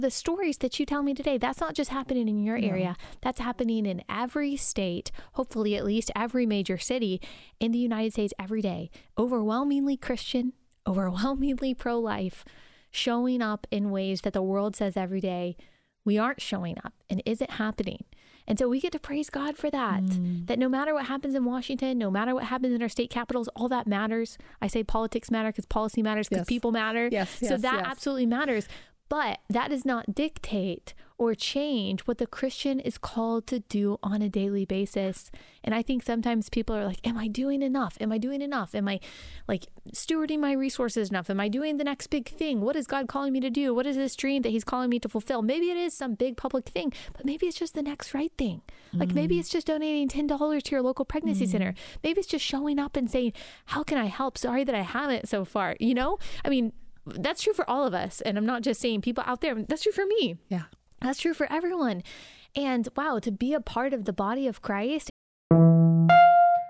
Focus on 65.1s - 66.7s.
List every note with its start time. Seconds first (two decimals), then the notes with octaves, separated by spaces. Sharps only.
65.51 E3
66.09 F5